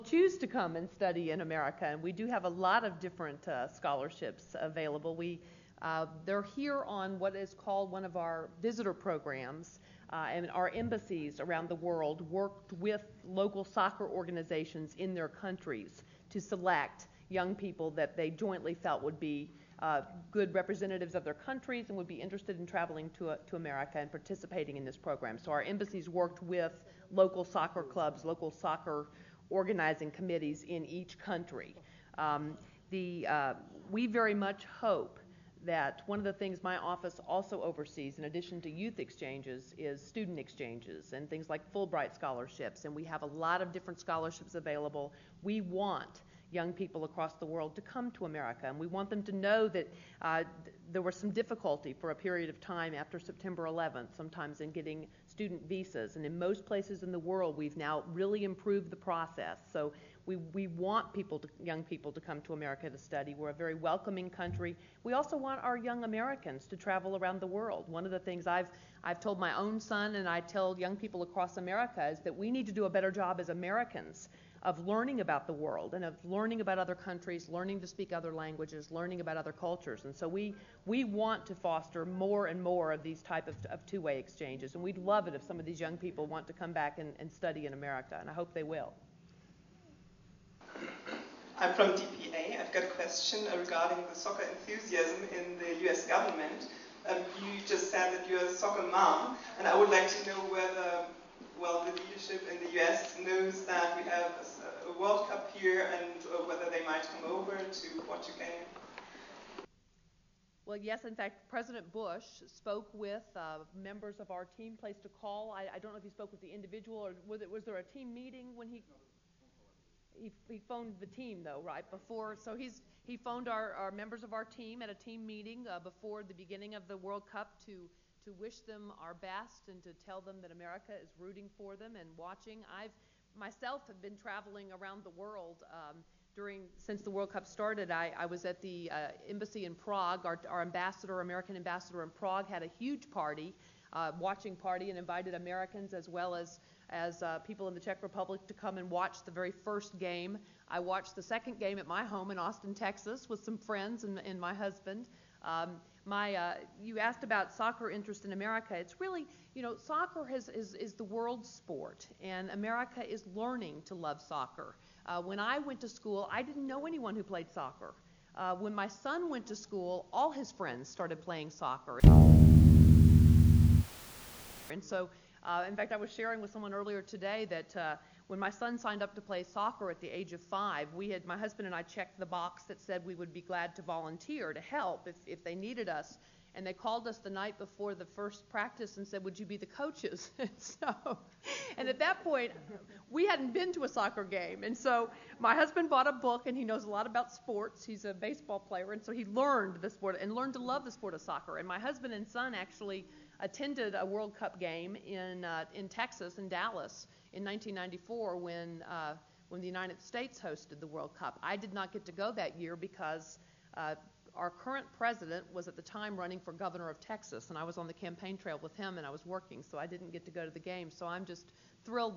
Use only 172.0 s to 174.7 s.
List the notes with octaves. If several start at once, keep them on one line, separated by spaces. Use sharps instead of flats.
G1 D#2